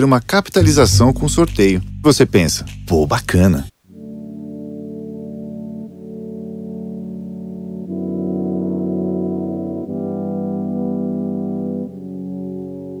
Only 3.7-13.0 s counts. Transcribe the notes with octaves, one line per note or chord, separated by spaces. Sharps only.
F#2 D3 A3 D4
F#2 D3 F#3 A3
F#2 D3 F#3 B3 E4
G2 E3 G3 B3
F#2 C#3 F#3 C#4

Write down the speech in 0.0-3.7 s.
uma capitalização com sorteio. Você pensa, pô, bacana,